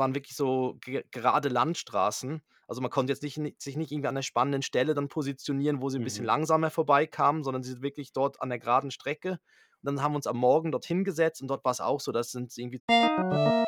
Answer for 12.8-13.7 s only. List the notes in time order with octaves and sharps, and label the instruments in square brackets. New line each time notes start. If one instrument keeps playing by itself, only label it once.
[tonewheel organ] A#3 [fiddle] F5
[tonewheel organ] D#4
F#3
[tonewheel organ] D3 [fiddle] E5
[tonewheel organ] A#3